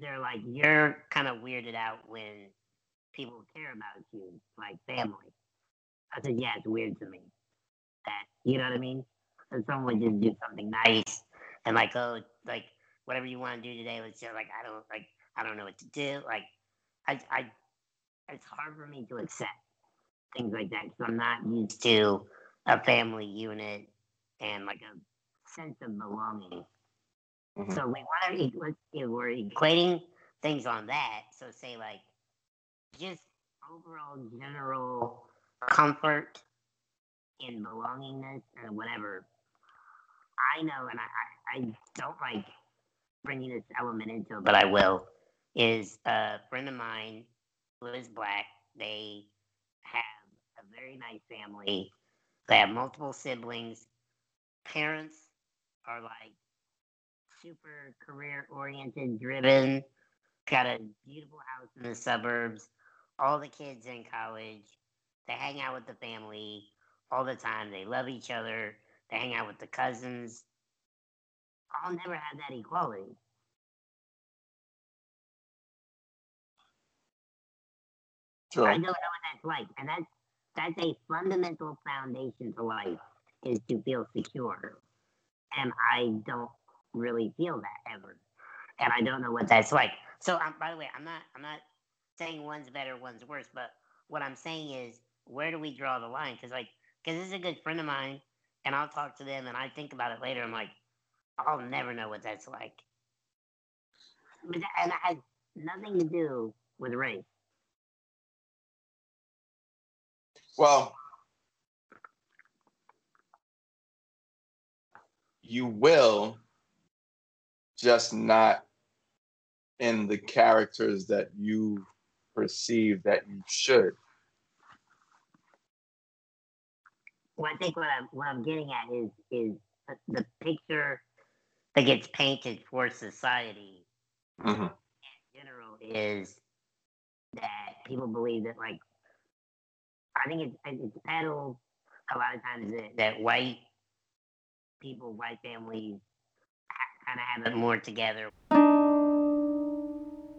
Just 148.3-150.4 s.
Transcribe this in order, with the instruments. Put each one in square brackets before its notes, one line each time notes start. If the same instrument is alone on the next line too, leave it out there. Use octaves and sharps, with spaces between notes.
[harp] D4 D#4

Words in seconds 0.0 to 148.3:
they're like, you're kind of weirded out when people care about you, like family. I said, yeah, it's weird to me. That you know what I mean? That someone just do something nice and like, oh, like whatever you want to do today, let's just like I don't like I don't know what to do. Like I I it's hard for me to accept things like that because I'm not used to a family unit and like a sense of belonging. Mhm. So we want to we're equating things on that. So say like just overall general comfort and belongingness and whatever. I know, and I, I, I don't like bringing this element into it, but I will. Is a friend of mine who is black. They have a very nice family. They have multiple siblings. Parents are like super career oriented, driven. Got a beautiful house in the suburbs. All the kids in college. They hang out with the family all the time. They love each other. They hang out with the cousins. I'll never have that equality. I don't know what that's like, and that's that's a fundamental foundation to life is to feel secure, and I don't really feel that ever, and I don't know what that's like. So, um, by the way, I'm not I'm not saying one's better, one's worse, but what I'm saying is where do we draw the line? Because like, because this is a good friend of mine, and I'll talk to them, and I think about it later. I'm like, I'll never know what that's like, But that- and it has nothing to do with race. Well, you will, just not in the characters that you perceive that you should. Well, I think what I'm what I'm getting at is is the- the picture that gets painted for society Mhm. in general is that people believe that like I think it's it's peddled a lot of times that, that white people, white families, kind of have it more together.